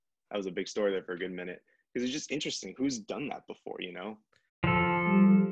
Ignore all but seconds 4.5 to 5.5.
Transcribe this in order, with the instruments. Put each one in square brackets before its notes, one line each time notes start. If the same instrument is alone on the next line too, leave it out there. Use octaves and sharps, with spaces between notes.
[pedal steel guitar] F3 A4
[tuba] G3